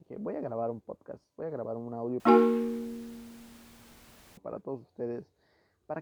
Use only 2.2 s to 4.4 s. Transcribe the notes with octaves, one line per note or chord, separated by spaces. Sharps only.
A#3 D#4 F#4 A#4 G#5